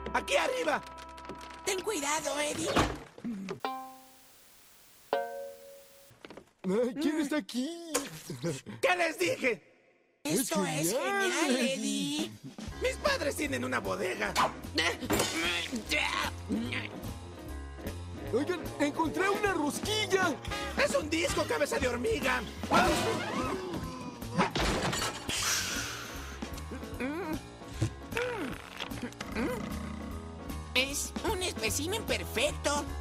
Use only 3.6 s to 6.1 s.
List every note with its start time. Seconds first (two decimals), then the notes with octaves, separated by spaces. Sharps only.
3.65 C4
5.13 A#3 C#5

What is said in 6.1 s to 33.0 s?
¿Quién está aquí? ¿Qué les dije? Esto es genial, Eddie. Mis padres tienen una bodega. Oigan, encontré una rosquilla. Es un disco, cabeza de hormiga. Es un espécimen perfecto.